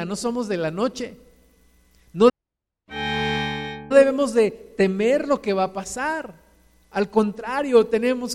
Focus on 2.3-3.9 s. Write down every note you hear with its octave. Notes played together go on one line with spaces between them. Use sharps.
D2 D3 A4 G5 G#5 A#6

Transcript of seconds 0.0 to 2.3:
no somos de la noche. No